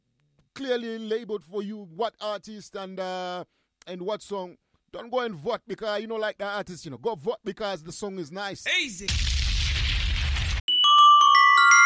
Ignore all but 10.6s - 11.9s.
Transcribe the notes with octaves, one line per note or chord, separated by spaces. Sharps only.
F#7
D6
D6
C#6
B6
F6
C7